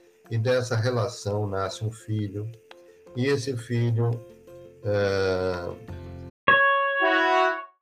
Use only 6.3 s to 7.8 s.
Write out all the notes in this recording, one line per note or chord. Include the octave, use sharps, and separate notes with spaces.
C#5
E4 F#4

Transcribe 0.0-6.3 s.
e dessa relação nasce um filho e esse filho é,